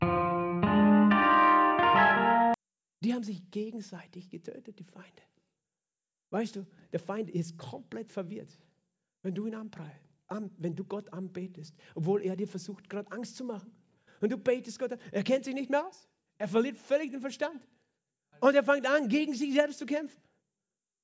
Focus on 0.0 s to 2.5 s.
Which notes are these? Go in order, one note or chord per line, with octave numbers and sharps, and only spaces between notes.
F3
G#3 D4
D#4 F4 G4 D5
F4 A#4
G3 A4 E5 G#5
A#3 A#4 F5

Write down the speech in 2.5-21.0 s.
Die haben sich gegenseitig getötet, die Feinde. Weißt du, der Feind ist komplett verwirrt, wenn du ihn anpreist, wenn du Gott anbetest, obwohl er dir versucht, gerade Angst zu machen. Und du betest Gott an, er kennt sich nicht mehr aus. Er verliert völlig den Verstand. Und er fängt an, gegen sich selbst zu kämpfen.